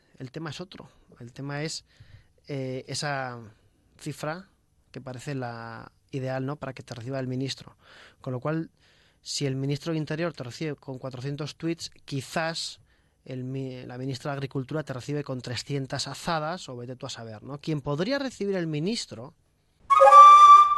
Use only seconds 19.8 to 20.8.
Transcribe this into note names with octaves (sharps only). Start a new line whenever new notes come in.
C#6
D#6
C#5
G#5
D6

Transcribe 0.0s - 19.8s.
el tema es otro. El tema es eh, esa cifra que parece la ideal ¿no? para que te reciba el ministro. Con lo cual, si el ministro de Interior te recibe con 400 tweets, quizás el, la ministra de Agricultura te recibe con 300 azadas o vete tú a saber. ¿no? Quien podría recibir el ministro